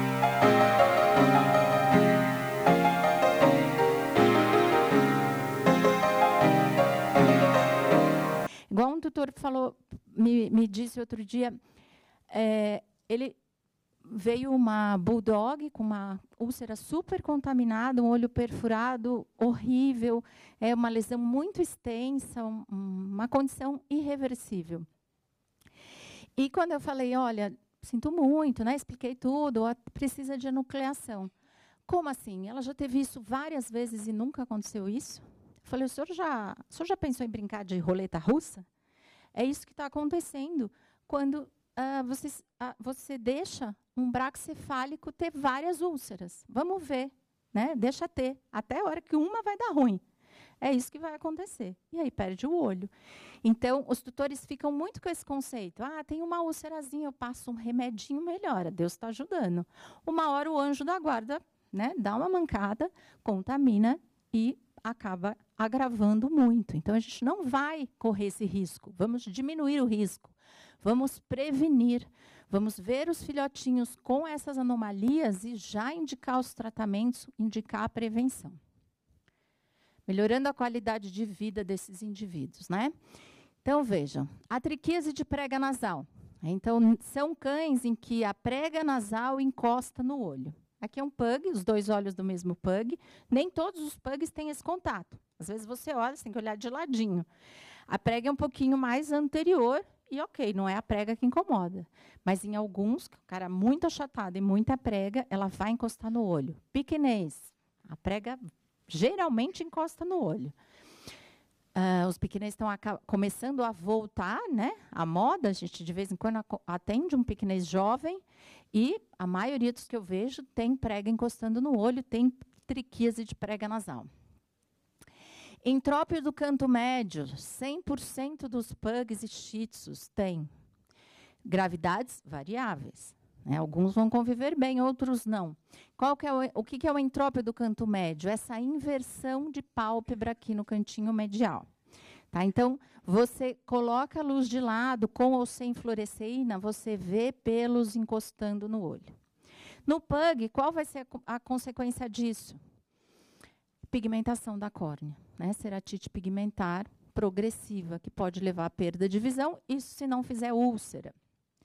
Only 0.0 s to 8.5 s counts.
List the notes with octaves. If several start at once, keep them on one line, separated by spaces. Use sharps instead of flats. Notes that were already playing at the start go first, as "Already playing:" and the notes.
Already playing: C3 G3 A#4
F5 G#5
A#2 G#3 C4 D#5 G5
D#5 G5
C#5 F5
D#5 G5
C#3 G3 C4 D#5 G5
F5 G#5
D#5 G5
D#5 G5
C3 F3 G#3
F3 A#3 C#4 F5 G#5
F5 G#5
D#5 G5
C5 D#5
C3 D#3 A#3 C#4 A#4 C#5
G4 A#4
A#2 G#3 C4 F4 G#4
D#4 G4
F4 G#4
G4 A#4
C#3 G#3 C4
F3 G#3 C4 G#4 C5
G#4 C5
D#5 G5
F5 G#5
C3 D#3 G3 D#5 G5
C#5 F5
C3 F3 G#3 C#4 F5
D#5
C#5
C5 D#5
D#3 G3 A#3 C#4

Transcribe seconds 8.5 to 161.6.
Igual um tutor falou, me, me disse outro dia, é, ele veio uma bulldog com uma úlcera super contaminada, um olho perfurado, horrível, é uma lesão muito extensa, uma condição irreversível. E quando eu falei, olha, sinto muito, né? Expliquei tudo, precisa de enucleação. Como assim? Ela já teve isso várias vezes e nunca aconteceu isso? Eu falei, o senhor já, o senhor já pensou em brincar de roleta russa? É isso que está acontecendo quando uh, você, uh, você deixa um braxcefálico ter várias úlceras. Vamos ver, né? Deixa ter, até a hora que uma vai dar ruim. É isso que vai acontecer. E aí perde o olho. Então, os tutores ficam muito com esse conceito. Ah, tem uma úlcerazinha, eu passo um remedinho, melhora. Deus está ajudando. Uma hora o anjo da guarda né, dá uma mancada, contamina e acaba agravando muito. Então, a gente não vai correr esse risco. Vamos diminuir o risco. Vamos prevenir. Vamos ver os filhotinhos com essas anomalias e já indicar os tratamentos, indicar a prevenção. Melhorando a qualidade de vida desses indivíduos, né? Então, vejam, a triquise de prega nasal. Então, são cães em que a prega nasal encosta no olho. Aqui é um pug, os dois olhos do mesmo pug. Nem todos os pugs têm esse contato. Às vezes você olha, você tem que olhar de ladinho. A prega é um pouquinho mais anterior e ok, não é a prega que incomoda. Mas em alguns, o cara é muito achatado e muita prega, ela vai encostar no olho. Piquenês, a prega geralmente encosta no olho. Uh, os pequenês estão começando a voltar, né? A moda, a gente de vez em quando atende um pequenês jovem e a maioria dos que eu vejo tem prega encostando no olho, tem triquíase de prega nasal. Entrópio do canto médio, 100% dos pugs e shih tzus têm gravidades variáveis. Né? Alguns vão conviver bem, outros não. Qual que é o, o que, que é o entrópio do canto médio? Essa inversão de pálpebra aqui no cantinho medial. Tá? Então, você coloca a luz de lado, com ou sem fluoresceína, você vê pelos encostando no olho. No PUG, qual vai ser a, a consequência disso? Pigmentação da córnea. Né? Ceratite pigmentar progressiva, que pode levar à perda de visão, isso se não fizer úlcera.